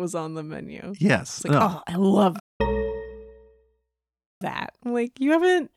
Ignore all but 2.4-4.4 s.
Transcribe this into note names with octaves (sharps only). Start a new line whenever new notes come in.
B1 G#3 A4 C#5 A#5 A#6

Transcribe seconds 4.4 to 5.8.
that. I'm like, you haven't